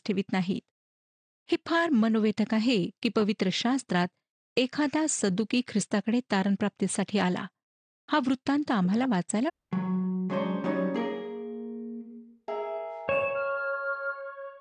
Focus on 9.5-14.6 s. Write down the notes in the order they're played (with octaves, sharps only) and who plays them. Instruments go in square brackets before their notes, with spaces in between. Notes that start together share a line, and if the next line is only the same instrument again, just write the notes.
[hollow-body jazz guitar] F#3
F#3 G#3 C#4 D4 C5 C#5
F#3 G3 C#4 D#4 C#5
A#3 G#4 A#4
[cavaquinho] G#4 A#4 E5
[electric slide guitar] C#5 [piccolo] E7
[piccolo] F6